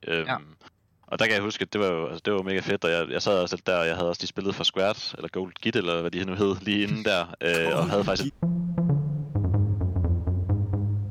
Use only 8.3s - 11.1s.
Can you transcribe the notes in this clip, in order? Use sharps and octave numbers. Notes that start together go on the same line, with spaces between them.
F3
F3
D3
G#2
F#2
G#2
F#2
F#2
F2
F#2
G#2
G#2